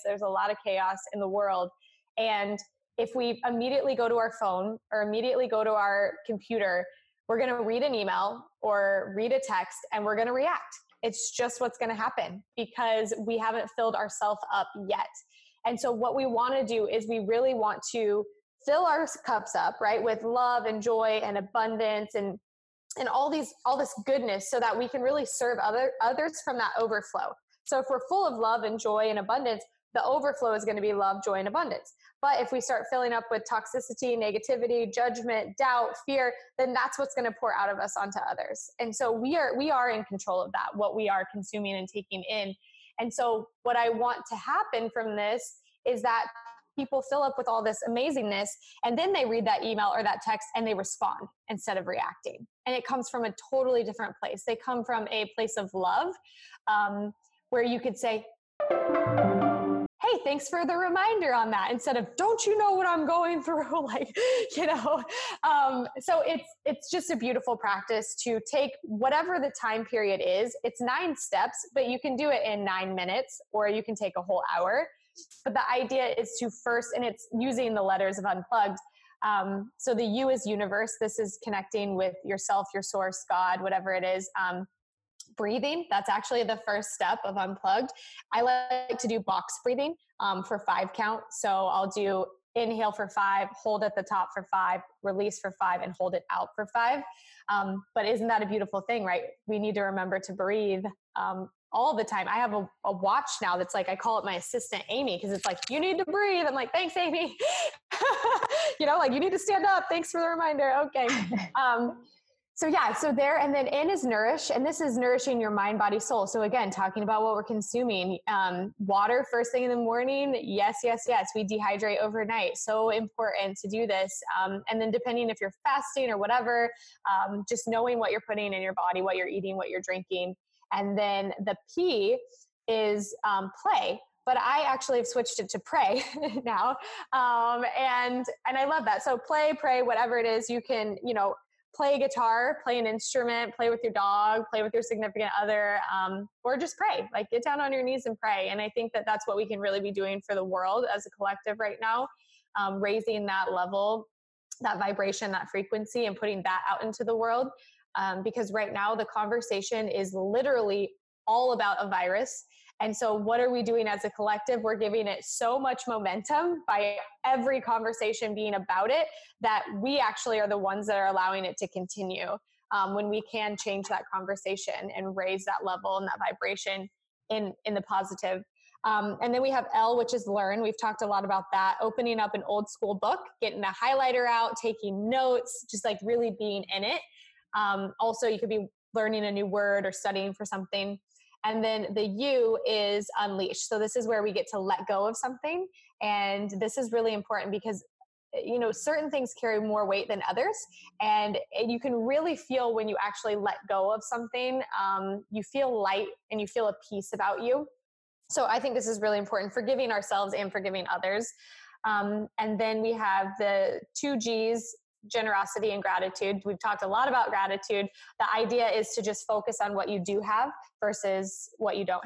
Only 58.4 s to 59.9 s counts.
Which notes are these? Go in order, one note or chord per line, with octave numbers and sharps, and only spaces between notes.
D5
F4 C5 E5
D4
C5 E5
A#2
D5 F5
G3
D4 D5 F5
G3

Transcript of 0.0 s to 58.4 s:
there's a lot of chaos in the world. And if we immediately go to our phone or immediately go to our computer we're going to read an email or read a text and we're going to react it's just what's going to happen because we haven't filled ourselves up yet. And so, what we want to do is we really want to fill our cups up, right, with love and joy and abundance and and all these all this goodness so that we can really serve other others from that overflow. So if we're full of love and joy and abundance, the overflow is going to be love, joy, and abundance. But if we start filling up with toxicity, negativity, judgment, doubt, fear, then that's what's going to pour out of us onto others. And so we are we are in control of that, what we are consuming and taking in. And so what I want to happen from this is that people fill up with all this amazingness and then they read that email or that text and they respond instead of reacting. and it comes from a totally different place. They come from a place of love um, where you could say,